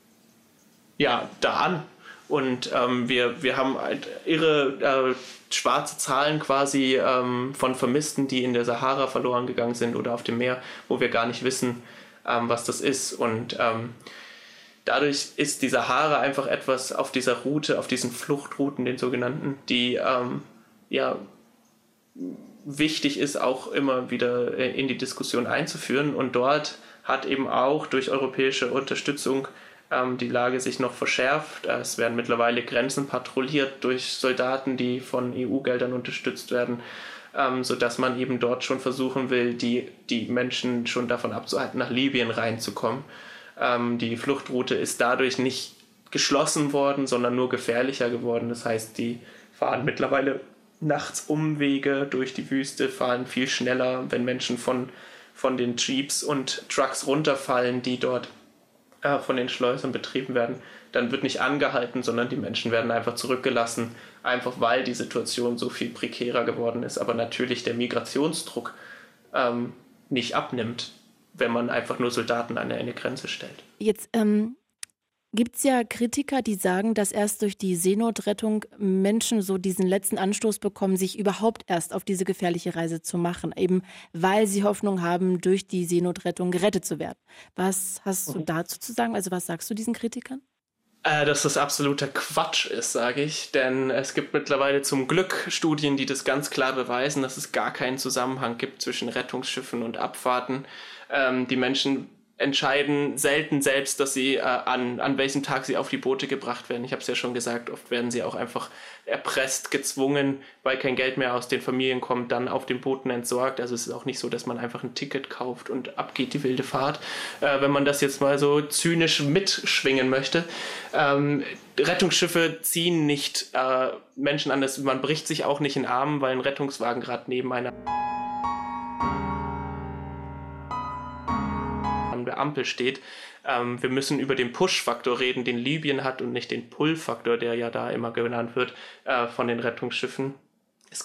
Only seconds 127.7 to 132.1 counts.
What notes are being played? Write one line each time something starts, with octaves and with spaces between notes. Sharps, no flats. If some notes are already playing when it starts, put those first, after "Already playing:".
Already playing: B1 A#2 G3
G#5 B5
A#5 C#6
D#2 C#3 G3 A#5 C#6
B5 D#6
E1 D#2 C#3 G#3 A#5 C#6
G#5 B5